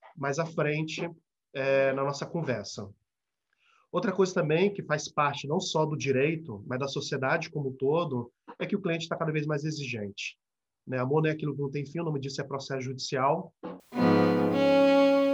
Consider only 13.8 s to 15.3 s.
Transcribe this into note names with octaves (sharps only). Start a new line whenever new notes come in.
G#2 F3 B3
C#4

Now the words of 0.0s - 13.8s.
mais à frente é, na nossa conversa. Outra coisa também que faz parte não só do direito, mas da sociedade como um todo, é que o cliente está cada vez mais exigente. Né? Amor não é aquilo que não tem fim, o nome disso é processo judicial.